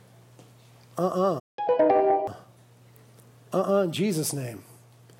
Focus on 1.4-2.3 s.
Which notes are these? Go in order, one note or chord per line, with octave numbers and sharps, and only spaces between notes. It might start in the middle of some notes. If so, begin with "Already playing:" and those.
G#5
B4
D#4
G4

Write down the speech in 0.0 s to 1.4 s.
Uh uh-uh.